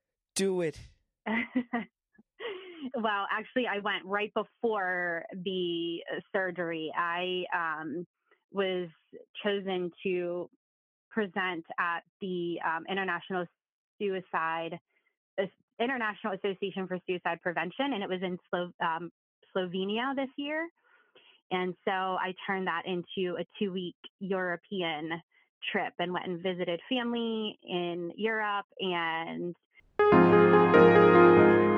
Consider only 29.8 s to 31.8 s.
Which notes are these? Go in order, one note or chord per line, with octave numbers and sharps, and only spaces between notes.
G#4
G#2 F3 C4 D#4 F4
G#4
G#4
G#2 F3 C4 D#4 A#4
G#4
F4
G#2 G#3 D#4